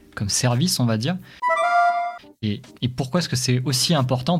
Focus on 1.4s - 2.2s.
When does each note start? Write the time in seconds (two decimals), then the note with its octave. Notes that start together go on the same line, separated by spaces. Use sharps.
1.43 B5
1.49 E5
1.56 D6
1.63 F5